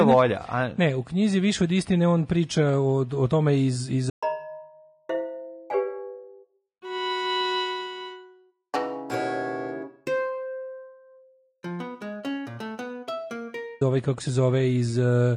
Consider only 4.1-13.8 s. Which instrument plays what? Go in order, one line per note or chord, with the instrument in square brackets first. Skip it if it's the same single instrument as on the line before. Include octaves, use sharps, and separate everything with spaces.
[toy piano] D#5 A#5 B5
E4 C5 E5 F5
G4 B4 C#5 D5 F5 G#5
[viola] F#4 B5
[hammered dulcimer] C#3 [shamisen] E3 D#4 F#4
[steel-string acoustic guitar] D#2 E4 C#5 [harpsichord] B2 [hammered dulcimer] C#6
[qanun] C5
[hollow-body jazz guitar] F3
B3
G#3
C#4
A#2
A3
B3
E5
A#3
A#4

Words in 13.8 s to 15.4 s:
ovaj, kako se zove, iz e,